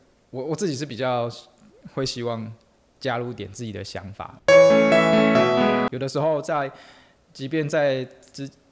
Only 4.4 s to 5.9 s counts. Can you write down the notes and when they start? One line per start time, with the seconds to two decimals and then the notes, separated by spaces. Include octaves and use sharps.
4.48 E3 C#5
4.70 A3 C#4
4.92 E3 E5
5.13 A3 C#4
5.35 B2 E5
5.57 G#3 B3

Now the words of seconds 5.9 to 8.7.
有的时候在，即便在之